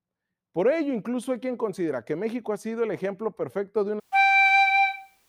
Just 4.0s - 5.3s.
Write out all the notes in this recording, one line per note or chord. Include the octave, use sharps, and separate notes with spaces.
G5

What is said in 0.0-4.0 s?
Por ello, incluso hay quien considera que México ha sido el ejemplo perfecto de un